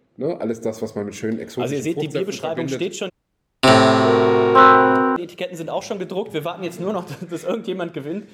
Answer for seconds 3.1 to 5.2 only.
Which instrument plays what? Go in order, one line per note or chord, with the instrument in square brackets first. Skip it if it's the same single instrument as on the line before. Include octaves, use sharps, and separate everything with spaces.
[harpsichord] A2 C3
[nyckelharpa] F#4 A#4
[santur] C4 B4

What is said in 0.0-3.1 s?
Ne, alles das, was man mit schönen exotischen Also ihr seht, die Bierbeschreibung steht schon,